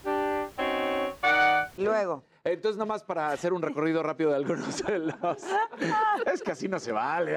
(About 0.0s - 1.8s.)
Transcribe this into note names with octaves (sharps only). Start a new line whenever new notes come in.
D4 G4
C4 C#4 D#4 F#4 C#5
D#3 D5 F#5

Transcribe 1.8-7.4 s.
Y luego. Entonces, nada más para hacer un recorrido rápido de algunos de los. Es que así no se vale.